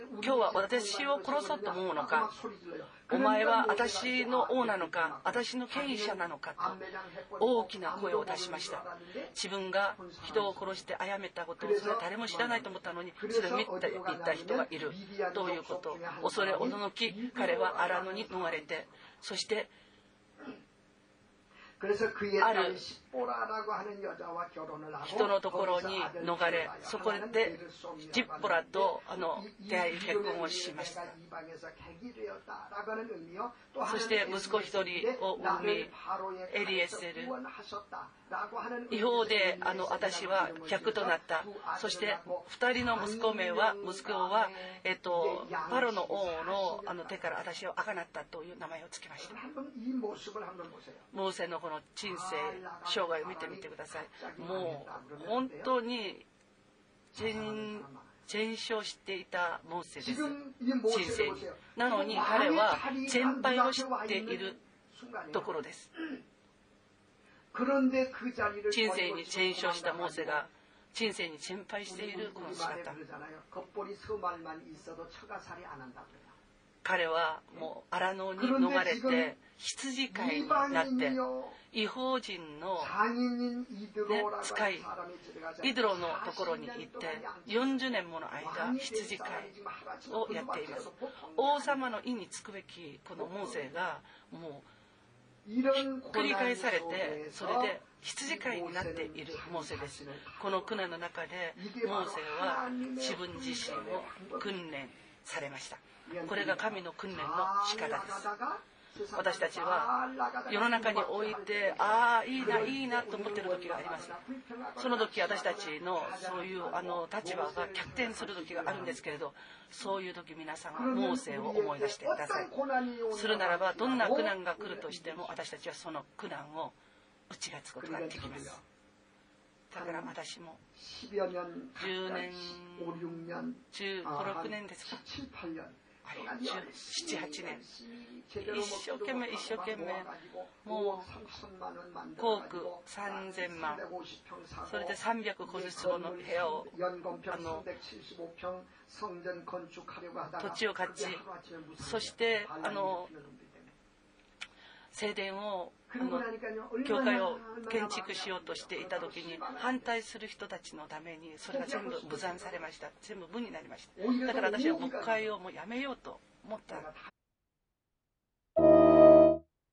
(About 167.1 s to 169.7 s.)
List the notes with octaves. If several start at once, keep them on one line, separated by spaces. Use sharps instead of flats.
D#2 E4 D#5